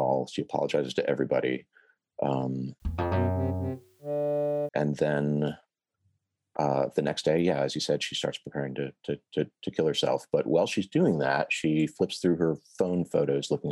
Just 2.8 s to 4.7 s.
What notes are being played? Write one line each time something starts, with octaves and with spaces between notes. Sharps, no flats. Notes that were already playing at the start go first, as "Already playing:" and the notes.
E2
F2
F#2 B2
C3
C3
D3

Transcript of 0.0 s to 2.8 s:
all. She apologizes to everybody. Um,